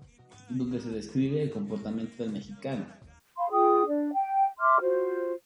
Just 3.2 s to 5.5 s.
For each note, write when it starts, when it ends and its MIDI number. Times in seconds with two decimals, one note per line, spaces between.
3.37 3.48 77
3.37 3.48 83
3.37 3.48 84
3.50 3.84 65
3.50 3.84 68
3.50 3.84 79
3.50 3.84 87
3.86 4.10 62
3.86 4.10 74
4.12 4.46 79
4.60 4.78 76
4.60 4.78 84
4.60 4.78 86
4.60 4.78 89
4.80 5.32 65
4.80 5.32 66
4.80 5.32 72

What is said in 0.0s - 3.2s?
donde se describe el comportamiento del mexicano.